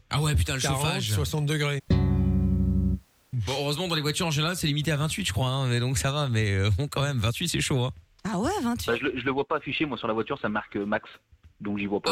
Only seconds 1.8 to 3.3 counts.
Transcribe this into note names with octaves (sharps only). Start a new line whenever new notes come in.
C2 F#2 F#3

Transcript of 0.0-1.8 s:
Ah ouais, putain, le 40, chauffage. 60 degrés.